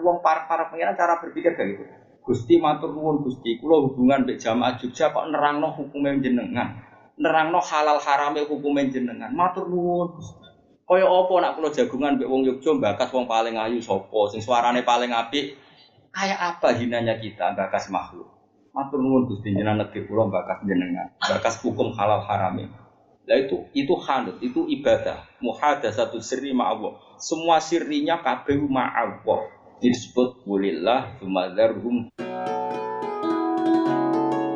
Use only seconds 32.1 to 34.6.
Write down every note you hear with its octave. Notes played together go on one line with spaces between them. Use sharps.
B2 F#3 A3 C#5
A4
A4 B4
B2 A3 G#4
E4
F#4
F#4
E4
F#4
C#3 G#3 B3 F#4
A4
C#5